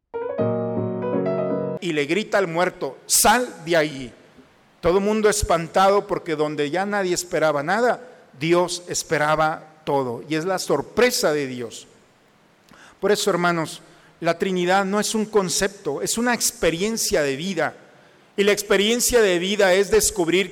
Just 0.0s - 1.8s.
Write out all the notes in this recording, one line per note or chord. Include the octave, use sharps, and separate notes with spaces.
A#4
B4
C#5
A#2 F#3 A#3 D#5
A#2 F#3 A#3
B4
C#3 F#3 A#3 C#5
E5
D#5
C#3 F#3 A#3 B4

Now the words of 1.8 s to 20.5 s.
y le grita al muerto, sal de allí. Todo mundo espantado porque donde ya nadie esperaba nada, Dios esperaba todo. Y es la sorpresa de Dios. Por eso, hermanos, la Trinidad no es un concepto, es una experiencia de vida. Y la experiencia de vida es descubrir